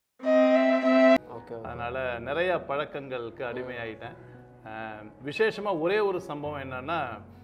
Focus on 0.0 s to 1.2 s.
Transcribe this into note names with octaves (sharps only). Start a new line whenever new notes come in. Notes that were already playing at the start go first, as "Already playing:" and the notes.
C4 D#5
E5
C4 E5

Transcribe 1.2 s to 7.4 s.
ஓகே அதனால நிறைய பழக்கங்களுக்கு அடிமையாயிட்டேன். அஹ் விசேஷமா ஒரே ஒரு சம்பவம் என்னன்னா